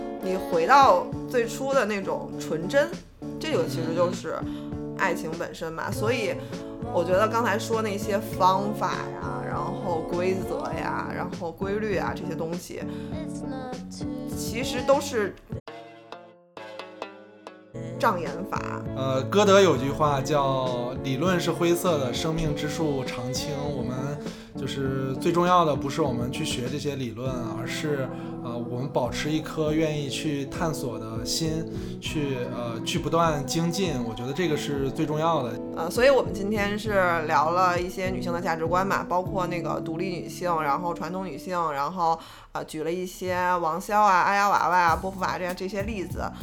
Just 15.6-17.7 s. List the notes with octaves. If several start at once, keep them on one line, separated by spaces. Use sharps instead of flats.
A2 D#3
F3
G#2 F#3
F#3
G3
F#3